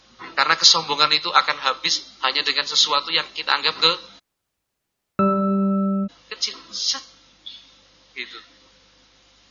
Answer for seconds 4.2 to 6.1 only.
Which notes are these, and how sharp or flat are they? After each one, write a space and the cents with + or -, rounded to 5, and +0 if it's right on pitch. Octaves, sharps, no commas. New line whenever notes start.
G3 +0 E6 +0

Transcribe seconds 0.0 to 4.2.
Karena kesombongan itu akan habis hanya dengan sesuatu yang kita anggap ke